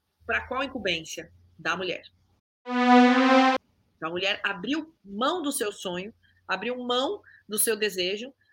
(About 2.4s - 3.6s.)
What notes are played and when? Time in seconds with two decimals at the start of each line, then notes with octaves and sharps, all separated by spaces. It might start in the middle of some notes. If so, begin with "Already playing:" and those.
2.65 B3
3.04 C4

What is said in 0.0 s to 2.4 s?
para qual incumbência? Da mulher.